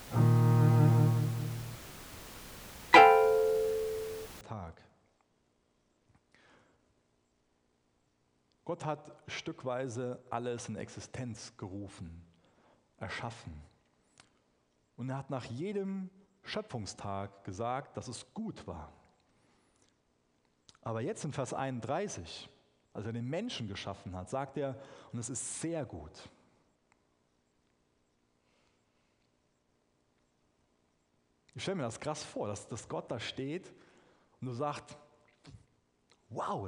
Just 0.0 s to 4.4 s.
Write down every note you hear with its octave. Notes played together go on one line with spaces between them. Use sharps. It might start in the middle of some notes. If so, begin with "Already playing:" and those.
A#2 D#3
A4 C5 F5 G5 G#5 B5